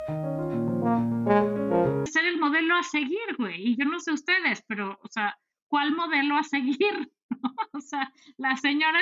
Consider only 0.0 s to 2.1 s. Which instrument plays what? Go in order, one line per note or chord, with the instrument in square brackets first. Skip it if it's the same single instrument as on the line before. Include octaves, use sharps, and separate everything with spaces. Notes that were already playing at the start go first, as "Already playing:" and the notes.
Already playing: [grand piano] D#5
D#3
C#4
F4
A#2
F3
[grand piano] A#2 [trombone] A#3
[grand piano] A#2
A#3
[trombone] G#3 [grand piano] C#5
[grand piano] G#3
C#4
[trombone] F3 [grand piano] A#4
[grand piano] C#3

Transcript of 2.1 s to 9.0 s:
ser el modelo a seguir, güey. Y yo no sé ustedes, pero, o sea, ¿cuál modelo a seguir? o sea, la señora